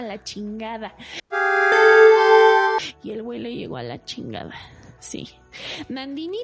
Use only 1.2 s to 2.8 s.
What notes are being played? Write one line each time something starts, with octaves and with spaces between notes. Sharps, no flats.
G4 G#4 F5
A4
G4 C6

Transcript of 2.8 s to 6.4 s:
Y el güey le llegó a la chingada. Sí. Nandini